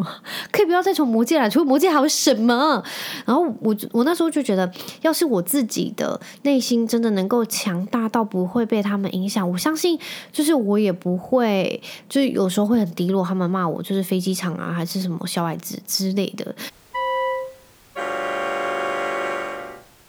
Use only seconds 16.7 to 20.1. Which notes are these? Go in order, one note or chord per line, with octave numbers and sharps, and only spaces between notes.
C5 B5
D2 B2 G3 F4 G4 C#5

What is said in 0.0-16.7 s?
可以不要再从魔戒来，除了魔戒还有什么？然后我我那时候就觉得，要是我自己的内心真的能够强大到不会被他们影响，我相信就是我也不会，就是有时候会很低落。他们骂我就是飞机场啊，还是什么小矮子之类的。